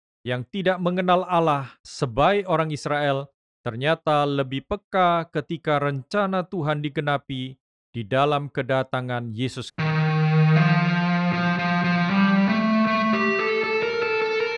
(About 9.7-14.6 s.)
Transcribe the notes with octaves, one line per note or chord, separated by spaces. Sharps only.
D#3
F3
F3
F3
F3
G3
A3
A3
G4
A4
A4
A#4
A4
A4
A#4